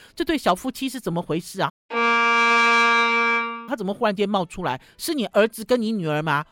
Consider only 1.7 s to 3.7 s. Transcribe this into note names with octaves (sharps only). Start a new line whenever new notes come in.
A#3